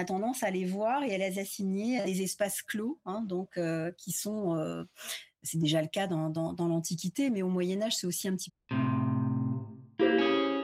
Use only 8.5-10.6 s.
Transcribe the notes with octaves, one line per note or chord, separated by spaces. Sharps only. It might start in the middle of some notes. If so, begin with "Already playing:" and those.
A2 C3
A#3 E4 G4 C5
C#4 G#4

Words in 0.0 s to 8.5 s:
a tendance à les voir et à les assigner à des espaces clos, hein, donc qui sont c'est déjà le cas dans, l'Antiquité, mais au Moyen Âge, c'est aussi un petit